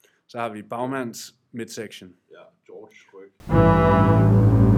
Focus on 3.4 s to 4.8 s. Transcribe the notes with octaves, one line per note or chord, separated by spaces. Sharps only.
A1 G2 E3